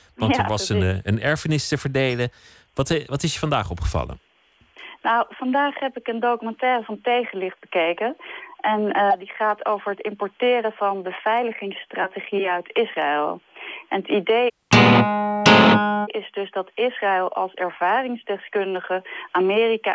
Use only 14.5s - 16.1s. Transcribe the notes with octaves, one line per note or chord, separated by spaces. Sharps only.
A#2 G3 G#3 B3
A2 F#3 G#3 A3 C4 D#4